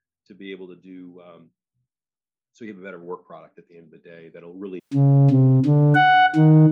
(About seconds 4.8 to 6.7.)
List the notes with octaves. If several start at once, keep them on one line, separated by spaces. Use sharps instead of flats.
C#3
C3
D3
F#5
D#3